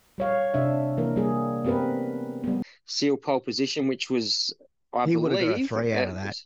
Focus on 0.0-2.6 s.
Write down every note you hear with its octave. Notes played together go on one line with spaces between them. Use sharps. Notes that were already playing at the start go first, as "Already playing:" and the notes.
G3 C#5 F5
C3 D4 E5
E3 A#3 A#4
G3 A#3 G#4
B3 C4 G4 A#4 B4
G3 B3